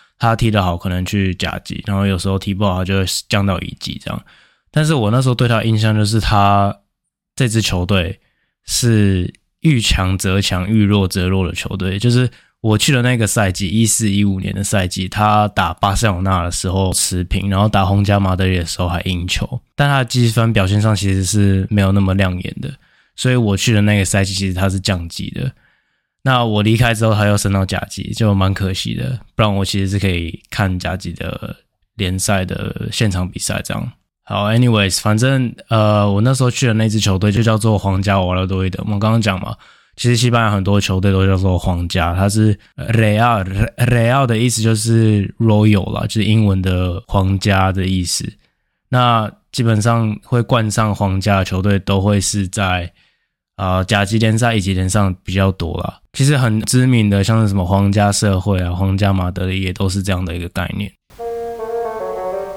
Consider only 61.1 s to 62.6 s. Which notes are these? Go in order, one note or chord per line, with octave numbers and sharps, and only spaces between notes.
A#3
A3
A#3
A3
F#3
F#3
G3